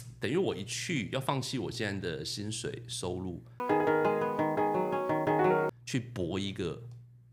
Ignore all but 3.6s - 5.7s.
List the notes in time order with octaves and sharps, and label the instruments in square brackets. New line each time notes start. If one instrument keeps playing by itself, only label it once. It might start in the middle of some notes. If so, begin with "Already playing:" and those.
Already playing: [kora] B3
[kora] D#3 [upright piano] G#4
[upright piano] G#4
[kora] D#3 [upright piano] A#4
[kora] G#3
B3
D#3
[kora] D#3 [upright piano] G#4
[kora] F#3
C#4
D#3
[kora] D#3 [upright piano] G#4
[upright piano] F#4
[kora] F#3
[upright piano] A#4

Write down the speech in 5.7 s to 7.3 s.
去搏一个